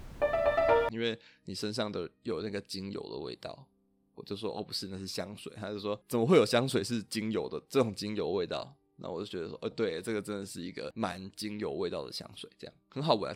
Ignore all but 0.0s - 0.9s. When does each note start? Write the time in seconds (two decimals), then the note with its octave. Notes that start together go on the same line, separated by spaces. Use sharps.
0.22 D5
0.33 E5
0.46 D5
0.57 E5
0.68 A#4 D5